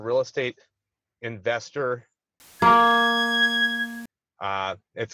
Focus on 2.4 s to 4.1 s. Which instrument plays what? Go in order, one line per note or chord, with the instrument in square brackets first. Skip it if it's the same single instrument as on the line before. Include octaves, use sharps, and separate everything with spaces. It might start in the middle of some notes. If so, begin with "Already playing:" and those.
[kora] A#3 [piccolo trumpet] G#6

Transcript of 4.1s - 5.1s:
Uh, it's